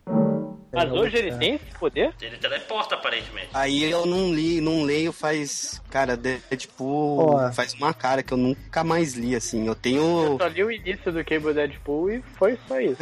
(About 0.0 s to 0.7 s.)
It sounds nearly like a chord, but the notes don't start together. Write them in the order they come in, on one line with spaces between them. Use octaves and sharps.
F#3 A3 D#3 G3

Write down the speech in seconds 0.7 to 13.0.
Mas Era hoje ele é. tem esse poder? Ele teleporta, aparentemente. Aí eu não li, não leio faz, cara, Deadpool faz uma cara que eu nunca mais li, assim. Eu Eu tenho, só li o início do Cable Deadpool e foi só isso.